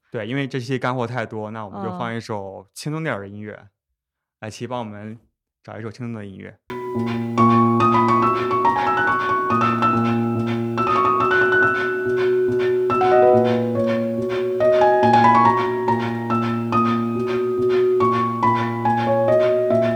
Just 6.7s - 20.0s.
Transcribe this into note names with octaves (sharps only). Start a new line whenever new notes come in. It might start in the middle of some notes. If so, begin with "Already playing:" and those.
Already playing: B2 B5
A#2
A#2 C#6
A#2 D#6
B5
C#6
B2 E6
C#6
B2 A#5
G#5
E6
F#6
B2 C#6
C#6
A#2 D#6
E6
E6
A#2
A#2
B2 E6
D#6
C#6
D#6
B2 E6
F#6
E6
F#6
B2 E6
B2
B2
B2 E6
F#5
D#5
B4
A#2
A#2 C#5
B2
B2 D#5
G#5
A#2 G#5
G#5
B5
C#6
B2 A#5
A#2 A#5
A#2 E6
A#2 D#6
B2
B2
A#2 C#6
A#2 B5
A#2 G#5
C#5
B2 D#5
A#2 E5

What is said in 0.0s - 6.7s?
对，因为这期干货太多，那我们就嗯放一首轻松点儿的音乐，来齐帮我们找一首轻松的音乐。